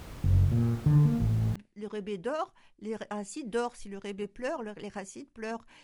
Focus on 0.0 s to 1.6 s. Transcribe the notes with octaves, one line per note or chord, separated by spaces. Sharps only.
F#1
A#2
D3
A#3
A1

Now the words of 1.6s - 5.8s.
le rébé dort, les racides dorment. Si le rébé pleure, les racides pleurent.